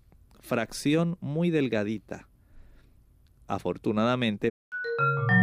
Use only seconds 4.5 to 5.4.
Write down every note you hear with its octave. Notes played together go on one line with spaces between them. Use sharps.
F#6
A#4
C#3
A#2
F#3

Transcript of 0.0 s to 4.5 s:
fracción muy delgadita Afortunadamente,